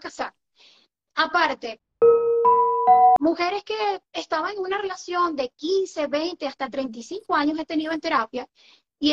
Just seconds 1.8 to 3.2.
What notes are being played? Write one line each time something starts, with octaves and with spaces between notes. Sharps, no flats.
A#4
B5
F#5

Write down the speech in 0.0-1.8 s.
a casar. Aparte,